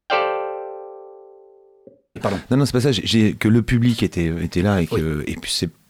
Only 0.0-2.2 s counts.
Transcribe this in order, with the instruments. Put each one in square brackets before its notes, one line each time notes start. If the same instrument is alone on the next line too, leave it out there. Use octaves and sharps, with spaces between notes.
[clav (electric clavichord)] G4 A4 C5 D5 F5 G5